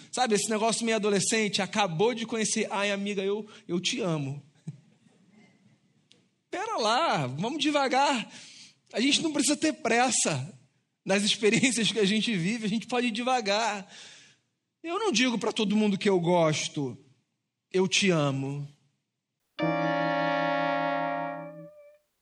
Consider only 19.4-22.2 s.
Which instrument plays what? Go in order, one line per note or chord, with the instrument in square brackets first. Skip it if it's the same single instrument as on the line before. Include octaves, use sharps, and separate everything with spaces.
[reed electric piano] E3 D#4 [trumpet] C#4 [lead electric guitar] D5 [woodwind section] F5 A#5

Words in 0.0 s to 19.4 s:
sabe, esse negócio meio adolescente, acabou de conhecer, ai amiga, eu, eu te amo. Pera lá, vamos devagar. A gente não precisa ter pressa nas experiências que a gente vive, a gente pode ir devagar. Eu não digo para todo mundo que eu gosto, eu te amo.